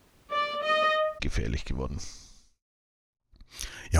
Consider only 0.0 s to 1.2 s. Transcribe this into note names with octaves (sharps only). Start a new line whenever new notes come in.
D5
D#5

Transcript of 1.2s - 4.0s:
gefährlich geworden. Ja,